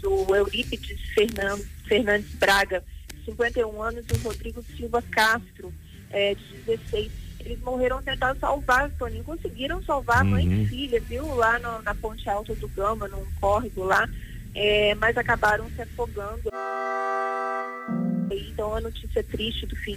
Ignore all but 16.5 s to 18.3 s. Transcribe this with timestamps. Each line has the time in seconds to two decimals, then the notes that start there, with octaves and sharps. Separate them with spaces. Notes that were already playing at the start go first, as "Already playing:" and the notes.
16.51 B3 G4 E5
17.88 F3 G3 A#3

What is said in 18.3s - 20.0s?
aí, então a notícia triste do fim